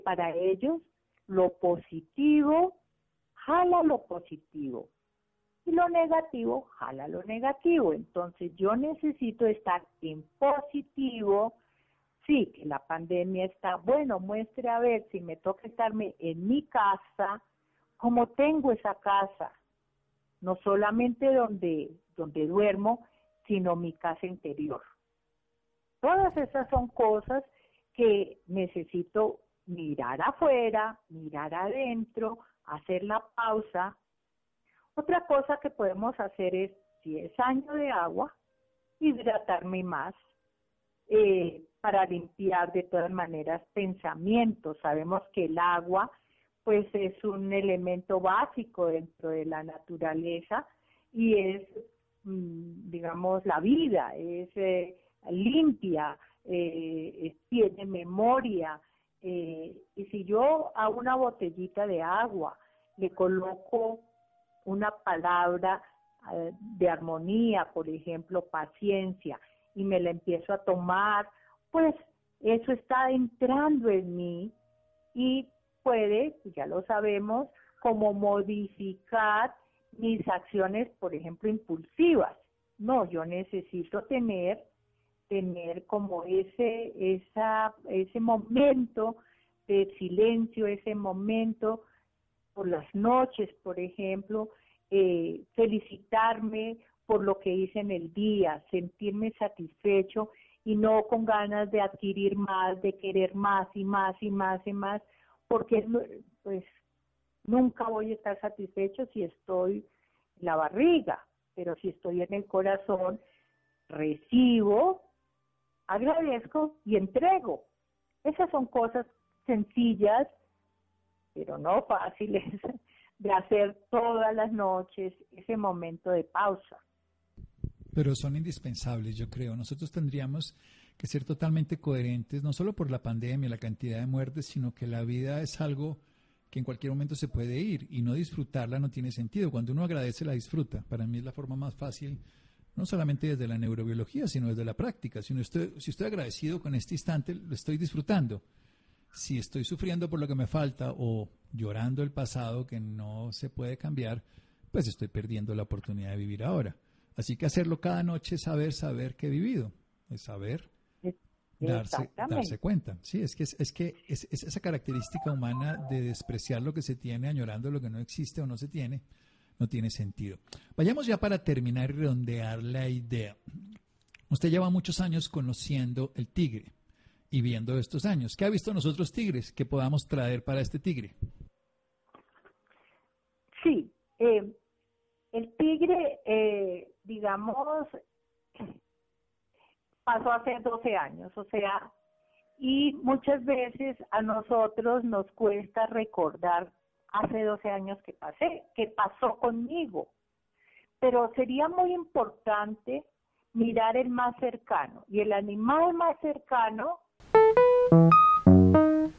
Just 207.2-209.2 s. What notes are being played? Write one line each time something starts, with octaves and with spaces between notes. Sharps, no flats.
A4
B4
E3
D#6
F#2
D#4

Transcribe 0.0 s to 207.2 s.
para ellos lo positivo jala lo positivo y lo negativo jala lo negativo. Entonces yo necesito estar en positivo. Sí, que la pandemia está, bueno, muestre a ver si me toca estarme en mi casa, como tengo esa casa, no solamente donde, donde duermo, sino mi casa interior. Todas esas son cosas que necesito mirar afuera, mirar adentro, hacer la pausa otra cosa que podemos hacer es, si es de agua, hidratarme más eh, para limpiar de todas maneras pensamientos. Sabemos que el agua pues es un elemento básico dentro de la naturaleza y es, mm, digamos, la vida, es eh, limpia, eh, tiene memoria. Y si yo a una botellita de agua le coloco una palabra eh, de armonía, por ejemplo, paciencia, y me la empiezo a tomar, pues eso está entrando en mí y puede, ya lo sabemos, como modificar mis acciones, por ejemplo, impulsivas. No, yo necesito tener tener como ese esa ese momento de silencio, ese momento por las noches, por ejemplo, eh, felicitarme por lo que hice en el día, sentirme satisfecho y no con ganas de adquirir más, de querer más y más y más y más, porque pues nunca voy a estar satisfecho si estoy en la barriga, pero si estoy en el corazón, recibo, agradezco y entrego. Esas son cosas sencillas pero no fáciles, de hacer todas las noches ese momento de pausa. Pero son indispensables, yo creo. Nosotros tendríamos que ser totalmente coherentes, no solo por la pandemia, la cantidad de muertes, sino que la vida es algo que en cualquier momento se puede ir y no disfrutarla no tiene sentido. Cuando uno agradece, la disfruta. Para mí es la forma más fácil, no solamente desde la neurobiología, sino desde la práctica. Si, estoy, si estoy agradecido con este instante, lo estoy disfrutando si estoy sufriendo por lo que me falta o llorando el pasado que no se puede cambiar, pues estoy perdiendo la oportunidad de vivir ahora. Así que hacerlo cada noche, saber, saber que he vivido, es saber, darse, darse cuenta. Sí, es que, es, que es, esa característica humana de despreciar lo que se tiene, añorando lo que no existe o no se tiene, no tiene sentido. Vayamos ya para terminar y redondear la idea. Usted lleva muchos años conociendo el tigre y viendo estos años. ¿Qué ha visto nosotros tigres que podamos traer para este tigre? Sí, eh, el tigre, eh, digamos, pasó hace 12 años, o sea, y muchas veces a nosotros nos cuesta recordar hace 12 años que pasé, que pasó conmigo. Pero sería muy importante mirar el más cercano. Y el animal más cercano